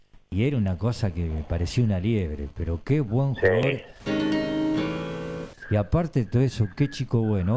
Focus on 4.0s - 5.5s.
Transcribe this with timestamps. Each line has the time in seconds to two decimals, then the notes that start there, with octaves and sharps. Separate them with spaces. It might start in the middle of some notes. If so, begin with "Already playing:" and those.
4.06 D2 C3 D#3 G#3 C#4 D#4
4.20 D4
4.32 D#4
4.74 E2 C3 E3 A3 C#4